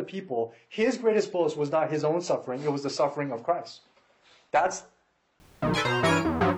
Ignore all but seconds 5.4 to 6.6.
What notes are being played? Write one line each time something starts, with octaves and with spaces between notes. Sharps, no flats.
B1 D#3
A4 B4 D5 G#5 C6
B2 C5 A#5
G2 E3 A#4 C#5 G#5 D7
E2
G2 F3 F#3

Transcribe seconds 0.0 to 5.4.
people. His greatest boast was not his own suffering, it was the suffering of Christ. That's